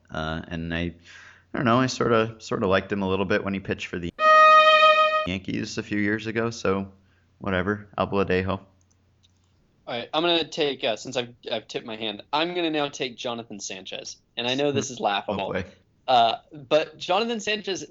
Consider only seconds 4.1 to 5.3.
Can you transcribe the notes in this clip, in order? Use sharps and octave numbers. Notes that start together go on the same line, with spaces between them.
D#5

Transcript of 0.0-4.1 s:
Uh, and I I don't know. I sort of sort of liked him a little bit when he pitched for the